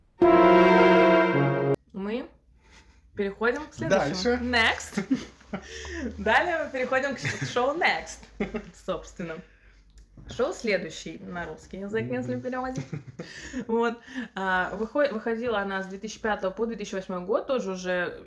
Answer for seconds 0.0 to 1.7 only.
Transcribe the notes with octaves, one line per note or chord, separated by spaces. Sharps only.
F#3 E4 F4 A#4 C5
C#3